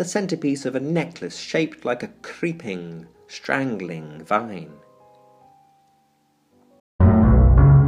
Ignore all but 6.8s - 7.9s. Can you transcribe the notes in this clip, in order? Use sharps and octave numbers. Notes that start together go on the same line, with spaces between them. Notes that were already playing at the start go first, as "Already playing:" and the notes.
F#2 A2
F#1 B1
C#2 C#3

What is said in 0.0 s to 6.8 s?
centerpiece of a necklace shaped like a creeping, strangling vine.